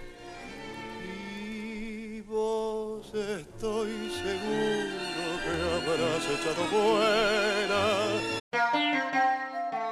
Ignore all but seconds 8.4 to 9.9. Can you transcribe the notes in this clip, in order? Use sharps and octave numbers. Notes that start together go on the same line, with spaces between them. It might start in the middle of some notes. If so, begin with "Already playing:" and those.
A#3 F5
D4
C4
C4 G5
F5
A3 F5 G5